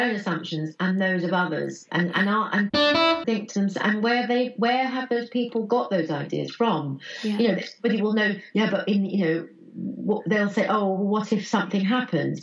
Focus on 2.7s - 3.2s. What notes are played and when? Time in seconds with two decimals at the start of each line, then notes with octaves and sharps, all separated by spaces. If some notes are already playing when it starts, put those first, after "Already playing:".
2.74 D4
2.95 E4